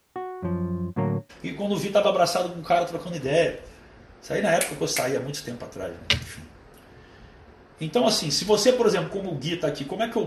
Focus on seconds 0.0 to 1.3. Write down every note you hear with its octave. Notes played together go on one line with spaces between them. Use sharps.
F#4
F#2 F3
A2 D3 F#3 A#3